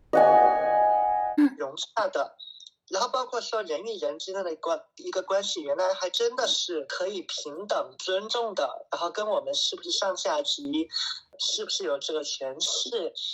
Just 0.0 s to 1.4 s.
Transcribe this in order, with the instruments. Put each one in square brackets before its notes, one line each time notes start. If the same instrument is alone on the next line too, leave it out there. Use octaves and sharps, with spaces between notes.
[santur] D#5 F#5 G#5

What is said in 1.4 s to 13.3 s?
融洽的。然后包括说人与人之间的关一个关系，原来还真的是可以平等尊重的。然后跟我们是不是上下级，是不是有这个权势，